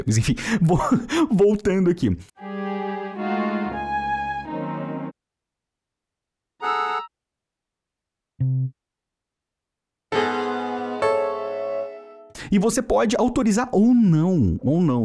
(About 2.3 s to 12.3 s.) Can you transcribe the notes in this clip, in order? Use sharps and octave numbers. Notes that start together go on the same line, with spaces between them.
G3 G4 G#4
G#3 A3 D#4 F4 F#4
C#2 G#5
D#3 F#3 A#3 C4 C#4 D#4
G#4 A4 F#5 A#5 E6
C3
G#2 B3 G#4 A4
A4 C#5 E5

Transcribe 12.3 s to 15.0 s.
E você pode autorizar ou não, ou não.